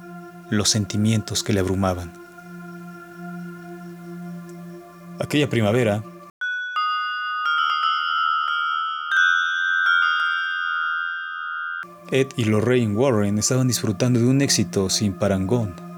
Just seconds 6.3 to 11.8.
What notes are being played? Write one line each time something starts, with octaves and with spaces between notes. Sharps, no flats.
F#6
D#6
F6
E6
D#6
E6
F6
G6
F#6
F6
D#6
F6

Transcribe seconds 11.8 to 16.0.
Ed y Lorraine Warren estaban disfrutando de un éxito sin parangón